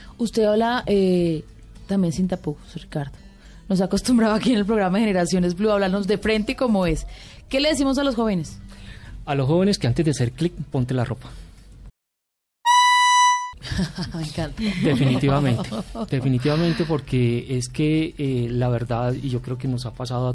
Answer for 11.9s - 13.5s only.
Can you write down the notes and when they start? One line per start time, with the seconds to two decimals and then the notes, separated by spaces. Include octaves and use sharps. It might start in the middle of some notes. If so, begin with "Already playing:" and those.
12.67 B5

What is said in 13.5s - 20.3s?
Me encanta. Definitivamente, definitivamente porque es que eh, la verdad, y yo creo que nos ha pasado a